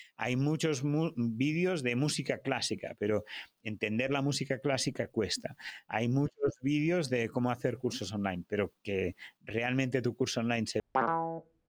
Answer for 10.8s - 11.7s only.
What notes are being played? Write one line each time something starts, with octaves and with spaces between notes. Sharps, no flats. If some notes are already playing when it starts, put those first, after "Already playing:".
C3
A#2
E3